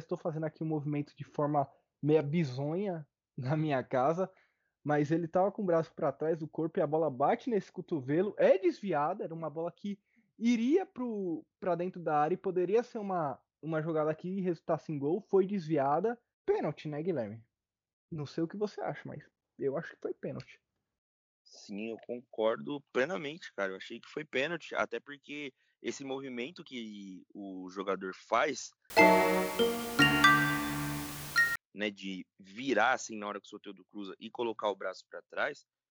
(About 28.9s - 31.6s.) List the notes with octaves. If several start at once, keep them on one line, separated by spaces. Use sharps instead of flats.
F#3 D#4 A#4 E5 A5 C7
A#3 A#4
D2 F6 A#6 F7
D6 G6 B6
F6 A#6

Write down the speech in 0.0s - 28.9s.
Estou fazendo aqui um movimento de forma meia bizonha na minha casa, mas ele tava com o braço para trás do corpo e a bola bate nesse cotovelo, é desviada, era uma bola que iria para dentro da área e poderia ser uma, uma jogada que resultasse em gol, foi desviada. Pênalti, né, Guilherme? Não sei o que você acha, mas eu acho que foi pênalti. Sim, eu concordo plenamente, cara. Eu achei que foi pênalti, até porque esse movimento que o jogador faz